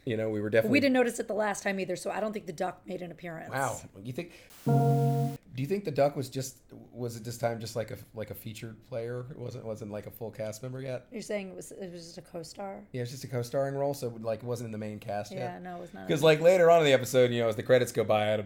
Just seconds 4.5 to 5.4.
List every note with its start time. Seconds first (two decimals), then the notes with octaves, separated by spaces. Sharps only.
4.66 C#3 A#3 A#4 F5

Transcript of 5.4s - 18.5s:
Do you think the duck was just was it this time just like a like a featured player? It wasn't wasn't like a full cast member yet. You're saying it was it was just a co-star? Yeah, it was just a co-starring role, so like it wasn't in the main cast yet. Yeah, yet. no, it was not. Because like later on in the episode, you know, as the credits go by, it'll